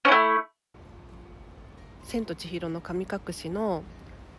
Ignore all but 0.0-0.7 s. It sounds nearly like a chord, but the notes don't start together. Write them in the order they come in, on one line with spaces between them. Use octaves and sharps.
C#4 E4 A3